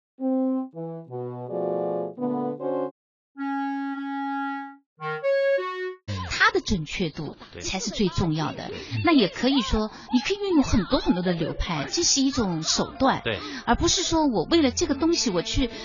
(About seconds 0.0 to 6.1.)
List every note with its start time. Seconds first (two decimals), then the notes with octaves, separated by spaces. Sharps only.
0.21 C4
0.74 E3
1.09 B2
1.49 B2 F3 A3 F#4 G#4 D5
2.18 A#2 D3 A3 B3
2.60 D3 C#4 D4 F#4 C5
3.37 C#4
3.95 C#4
5.00 D#3
5.23 C#5
5.58 F#4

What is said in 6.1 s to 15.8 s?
他的准确度才是最重要的。那也可以说，你可以运用很多很多的流派，这是一种手段。对，而不是说我为了这个东西，我去